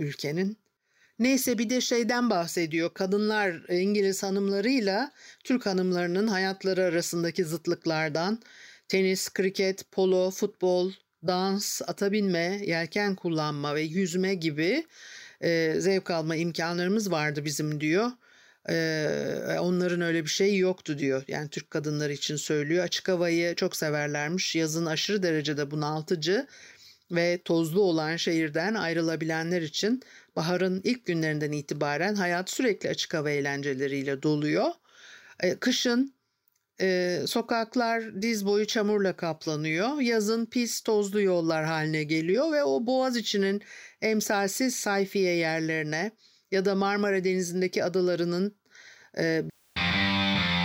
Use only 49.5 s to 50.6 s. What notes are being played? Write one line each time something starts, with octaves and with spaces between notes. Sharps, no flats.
F2
G2
F2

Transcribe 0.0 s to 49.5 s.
ülkenin. Neyse bir de şeyden bahsediyor. Kadınlar İngiliz hanımlarıyla Türk hanımlarının hayatları arasındaki zıtlıklardan tenis, kriket, polo, futbol, dans, ata binme, yelken kullanma ve yüzme gibi e, zevk alma imkanlarımız vardı bizim diyor. E, onların öyle bir şey yoktu diyor. Yani Türk kadınları için söylüyor. Açık havayı çok severlermiş. Yazın aşırı derecede bunaltıcı ve tozlu olan şehirden ayrılabilenler için baharın ilk günlerinden itibaren hayat sürekli açık hava eğlenceleriyle doluyor. E, kışın e, sokaklar diz boyu çamurla kaplanıyor. Yazın pis tozlu yollar haline geliyor ve o boğaz içinin emsalsiz sayfiye yerlerine ya da Marmara Denizi'ndeki adalarının e,